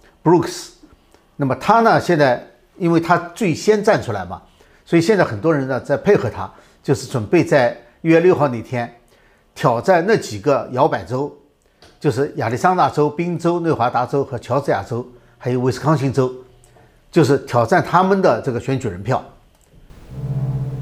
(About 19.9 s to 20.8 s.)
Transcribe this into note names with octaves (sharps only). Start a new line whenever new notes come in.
C2 D3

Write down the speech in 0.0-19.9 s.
Brooks，那么他呢？现在因为他最先站出来嘛，所以现在很多人呢在配合他，就是准备在一月六号那天挑战那几个摇摆州，就是亚利桑那州、宾州、内华达州和乔治亚州，还有威斯康星州，就是挑战他们的这个选举人票。